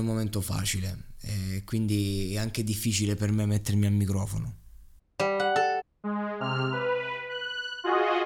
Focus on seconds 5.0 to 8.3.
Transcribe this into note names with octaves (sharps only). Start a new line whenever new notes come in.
G3
F#5
A4
G#3
C3 F6
B4
F#6
F4 F#4 G#4 D#5